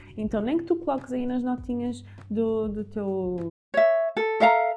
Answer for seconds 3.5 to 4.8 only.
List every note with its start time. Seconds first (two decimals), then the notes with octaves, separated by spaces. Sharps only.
3.74 C#5 E5
4.17 A4
4.40 A4 E5 F5 A#5